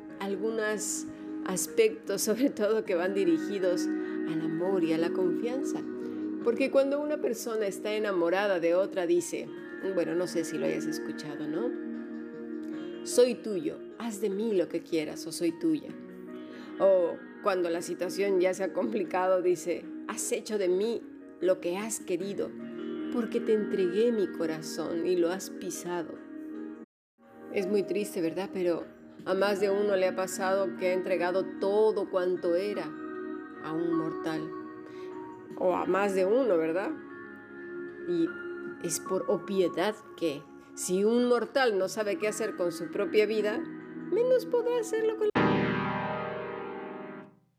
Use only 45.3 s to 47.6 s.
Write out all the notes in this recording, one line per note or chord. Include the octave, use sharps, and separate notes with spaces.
F2 B2 D#3 G3 G#3 D#4